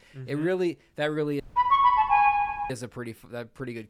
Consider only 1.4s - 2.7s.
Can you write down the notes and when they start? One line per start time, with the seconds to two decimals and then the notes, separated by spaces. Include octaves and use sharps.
1.56 B5
1.70 C#6
1.84 B5
1.97 A5
2.09 G#5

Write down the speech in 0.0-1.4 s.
Mm-hmm. It really that really